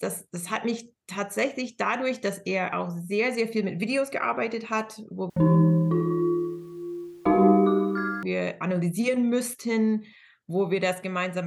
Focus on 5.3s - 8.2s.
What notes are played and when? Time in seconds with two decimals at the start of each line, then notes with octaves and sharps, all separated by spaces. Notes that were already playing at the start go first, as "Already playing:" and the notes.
5.36 E3 D#4
5.91 F4
7.25 G3 D#4 F#4 G4 F5
7.66 D6
7.95 F6 G#6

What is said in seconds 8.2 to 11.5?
wir analysieren müssten, wo wir das gemeinsam